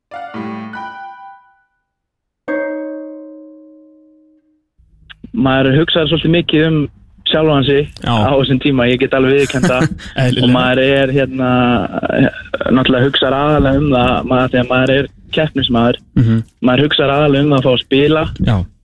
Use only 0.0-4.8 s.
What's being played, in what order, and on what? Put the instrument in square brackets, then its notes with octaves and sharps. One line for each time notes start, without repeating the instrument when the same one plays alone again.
[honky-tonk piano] D5 F5 F#5
A2 G3
G5 B5 F#6
[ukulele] D#4 C5 C#5